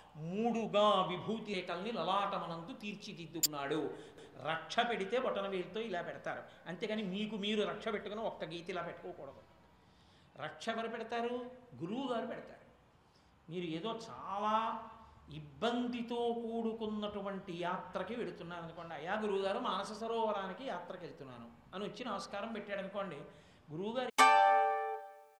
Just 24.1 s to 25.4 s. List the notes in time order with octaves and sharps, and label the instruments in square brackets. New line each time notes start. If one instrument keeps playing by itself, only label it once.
[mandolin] A4 D5 G5